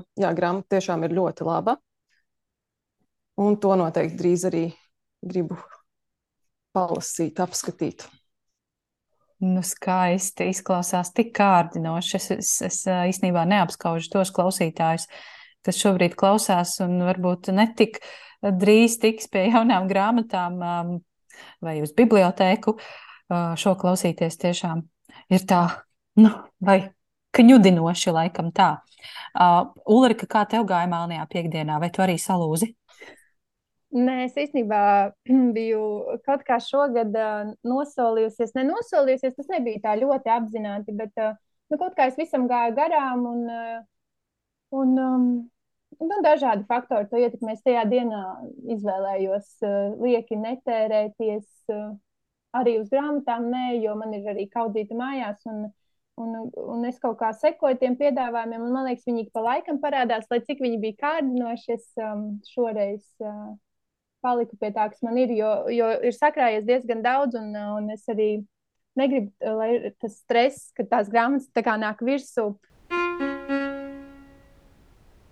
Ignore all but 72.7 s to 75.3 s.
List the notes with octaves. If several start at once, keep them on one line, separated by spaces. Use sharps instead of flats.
F4
C#4
C#4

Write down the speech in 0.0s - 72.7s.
jā, grāmata tiešām ir ļoti laba. Un to noteikti drīz arī gribu palasīt, apskatīt. Nu, skaisti izklausās tik kārdinoši. Es, es, es īstenībā neapskaužu tos klausītājus, kas šobrīd klausās un varbūt netik drīz tiks pie jaunām grāmatām vai uz bibliotēku. Šo klausīties tiešām ir tā nu, vai kņudinoši, laikam tā. Uh, Ulrika, kā tev gāja melnajā piekdienā, vai tu arī salūzi? Nē, es īstenībā biju kaut kā šogad nosolījusies. Nenosolījusies, tas nebija tā ļoti apzināti, bet nu, kaut kā es visam gāju garām un, un um, nu, dažādi faktori to ietekmēs. Tajā dienā izvēlējos lieki netērēties arī uz grāmatām, nē, jo man ir arī kaudzīta mājās. Un, Un, un es kaut kā sekoju tiem piedāvājumiem, un man liekas, viņi pa laikam parādās, lai cik viņi bija kārdinoši. Es um, šoreiz uh, paliku pie tā, kas man ir, jo, jo ir sakrājies diezgan daudz, un, uh, un es arī negribu, uh, lai tas stress, ka tās grāmatas tā kā nāk virsū.